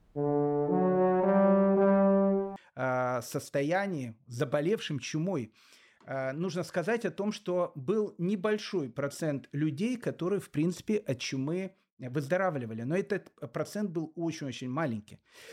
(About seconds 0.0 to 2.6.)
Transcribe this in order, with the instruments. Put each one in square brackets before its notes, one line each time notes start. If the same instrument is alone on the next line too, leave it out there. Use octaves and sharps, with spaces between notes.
[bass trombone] D3
F#3
G3
G3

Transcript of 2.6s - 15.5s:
состоянии, заболевшим чумой, нужно сказать о том, что был небольшой процент людей, которые, в принципе, от чумы выздоравливали. Но этот процент был очень-очень маленький.